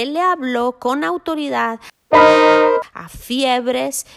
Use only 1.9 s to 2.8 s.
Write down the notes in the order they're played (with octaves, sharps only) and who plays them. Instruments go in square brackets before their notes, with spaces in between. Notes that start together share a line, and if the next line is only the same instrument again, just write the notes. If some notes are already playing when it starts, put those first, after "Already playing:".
[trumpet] D#4 [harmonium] A#4 C5 [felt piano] D#5 B5 F6